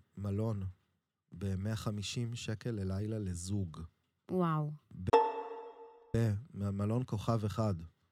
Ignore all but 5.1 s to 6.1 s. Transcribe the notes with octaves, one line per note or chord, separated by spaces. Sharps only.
A#4 A5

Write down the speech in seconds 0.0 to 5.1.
מלון ב-150 שקל ללילה לזוג. וואו.